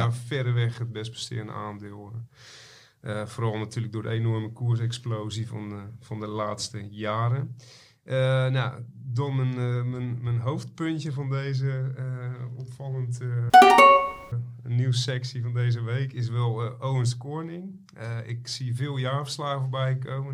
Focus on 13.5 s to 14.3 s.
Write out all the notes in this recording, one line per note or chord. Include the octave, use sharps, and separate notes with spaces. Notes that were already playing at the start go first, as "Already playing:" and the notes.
F#5
G4
A#5
C#5